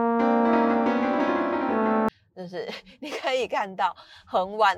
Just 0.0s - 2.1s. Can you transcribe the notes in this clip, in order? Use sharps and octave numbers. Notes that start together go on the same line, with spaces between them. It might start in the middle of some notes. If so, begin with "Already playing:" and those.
Already playing: A#3
C4 D4
E4
C#4 D#4
C4 D4
B3 C#4
C#4
C4 D4
E4
C#4 D#4
F4
D4 E4
C#4 D#4
C4
A3 B3 C#4
C4 D4